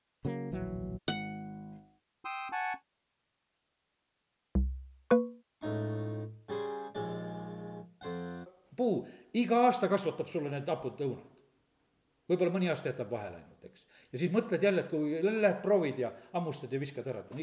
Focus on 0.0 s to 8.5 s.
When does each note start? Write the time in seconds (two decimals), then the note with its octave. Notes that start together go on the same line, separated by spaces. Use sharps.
0.25 C#3 F#3 A#3
0.51 D1 A#1 E3 F#3
1.08 G#1 F#5
2.25 G5 C6 D#6 E6
2.52 F#5 G#5 A5 C#6
4.55 C2
5.11 A#3 B4 C#6
5.61 C#2 A2 D#4 C#6
6.49 C#3 G3 G#4 C5
6.95 A#1 D#2 G#3 D5
8.01 F2 C5 F#5